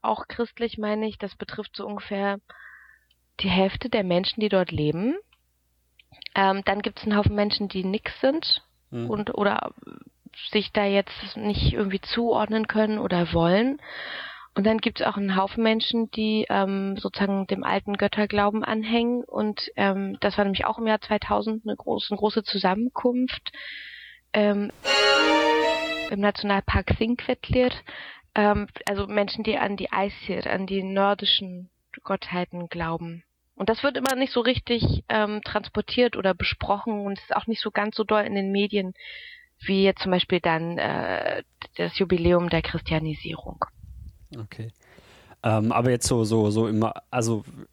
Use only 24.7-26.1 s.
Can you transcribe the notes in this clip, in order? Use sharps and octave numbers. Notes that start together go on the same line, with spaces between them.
G#4 C#5 D#5 F6 F#6
D#4 A#4 D5
E5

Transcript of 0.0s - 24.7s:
auch christlich meine ich, das betrifft so ungefähr die Hälfte der Menschen, die dort leben. Ähm, dann gibt es einen Haufen Menschen, die nix sind mhm. und oder sich da jetzt nicht irgendwie zuordnen können oder wollen. Und dann gibt es auch einen Haufen Menschen, die ähm, sozusagen dem alten Götterglauben anhängen. Und ähm, das war nämlich auch im Jahr 2000 eine große, eine große Zusammenkunft ähm,